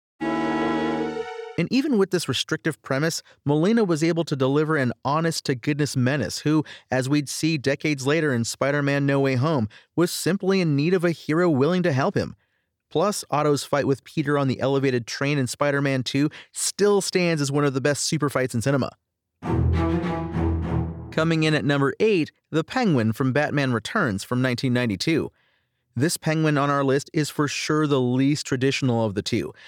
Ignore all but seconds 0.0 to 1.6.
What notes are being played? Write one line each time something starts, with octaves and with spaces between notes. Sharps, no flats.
D#2 C#4 E4 A4 A#4 F#5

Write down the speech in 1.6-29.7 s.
And even with this restrictive premise, Molina was able to deliver an honest to goodness menace who, as we'd see decades later in Spider Man No Way Home, was simply in need of a hero willing to help him. Plus, Otto's fight with Peter on the elevated train in Spider Man 2 still stands as one of the best super fights in cinema. Coming in at number 8, the Penguin from Batman Returns from 1992. This penguin on our list is for sure the least traditional of the two,